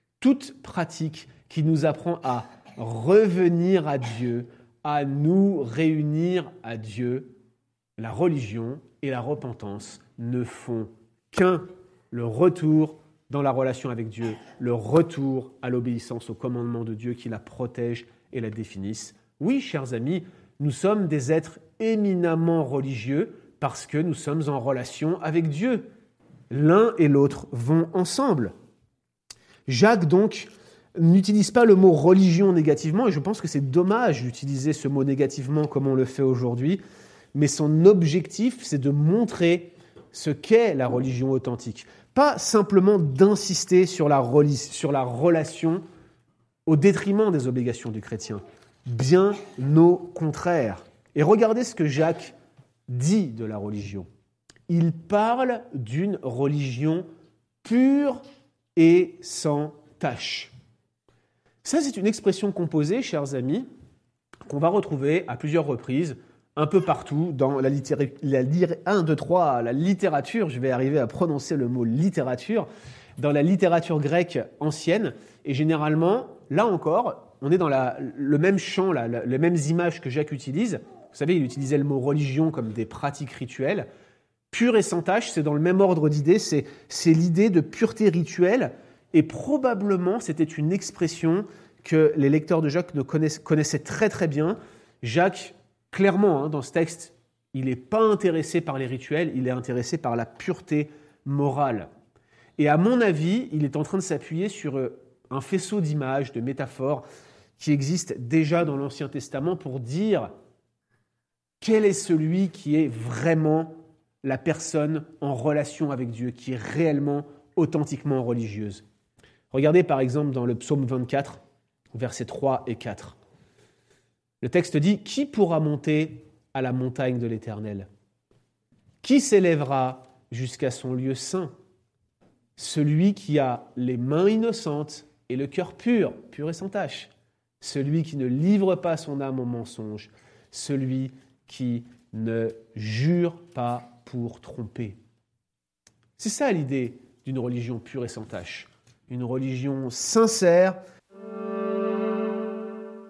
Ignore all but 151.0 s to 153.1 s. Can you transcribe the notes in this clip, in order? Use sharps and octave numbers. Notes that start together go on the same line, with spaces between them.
G3 A3